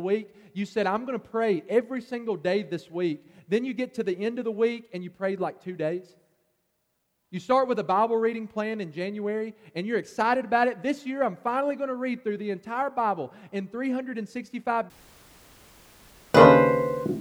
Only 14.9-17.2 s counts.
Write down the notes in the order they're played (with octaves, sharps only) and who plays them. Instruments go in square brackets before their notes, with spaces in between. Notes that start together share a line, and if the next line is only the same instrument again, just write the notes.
[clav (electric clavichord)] D#2 C#3 D4 [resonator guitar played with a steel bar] B4 C5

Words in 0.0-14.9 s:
week? You said, I'm going to pray every single day this week. Then you get to the end of the week and you prayed like two days? You start with a Bible reading plan in January and you're excited about it. This year, I'm finally going to read through the entire Bible in 365